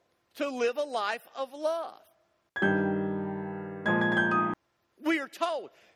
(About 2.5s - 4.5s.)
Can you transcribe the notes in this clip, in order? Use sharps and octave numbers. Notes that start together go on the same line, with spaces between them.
G#6
G2 D#3 G3 G6
A#2 F3 G#3 G#6
G#6
G#6
G6
D#6